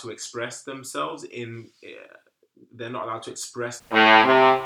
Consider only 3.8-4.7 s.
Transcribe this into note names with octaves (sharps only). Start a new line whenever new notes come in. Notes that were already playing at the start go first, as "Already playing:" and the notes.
A2
C3